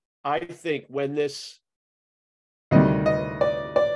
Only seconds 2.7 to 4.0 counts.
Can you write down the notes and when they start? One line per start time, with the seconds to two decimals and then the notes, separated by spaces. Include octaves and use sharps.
2.71 D2 C3 D#3 G3 D#5
3.06 D#5
3.41 D5
3.76 D5